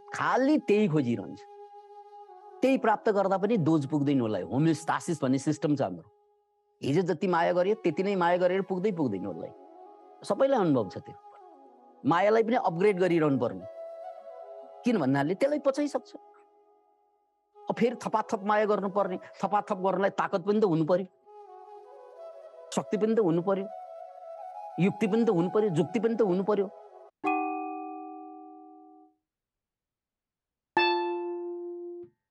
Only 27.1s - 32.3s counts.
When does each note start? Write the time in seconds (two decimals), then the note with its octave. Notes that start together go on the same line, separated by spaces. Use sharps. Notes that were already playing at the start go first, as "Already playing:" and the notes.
27.24 D#4 G4 F#5 G5 D6 D#7
30.77 F4 A5